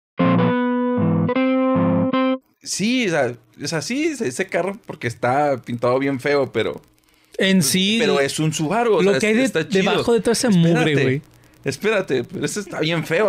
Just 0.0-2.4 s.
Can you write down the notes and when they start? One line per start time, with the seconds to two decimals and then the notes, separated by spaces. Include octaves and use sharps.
0.19 A#2 F3 C4 C5
0.38 B3 B4
0.97 G#2 E3
1.29 B4
1.36 C4 C5
1.75 G#2 F3
2.13 C4 C5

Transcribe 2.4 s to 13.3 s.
sí, o sea, es así, ese- ese carro, porque está pintado bien feo, pero En sí, Pero es un Subaru. o lo sea, que hay de- está debajo de toda esa mugre, güey. Espérate, pero ese está bien feo.